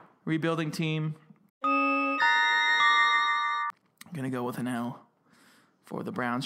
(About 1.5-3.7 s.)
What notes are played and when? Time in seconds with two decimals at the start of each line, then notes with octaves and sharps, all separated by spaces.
1.64 C#4 D#6 E7
2.20 A#5 F#6 A6 A#6 C7
2.80 D6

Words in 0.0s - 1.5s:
rebuilding team,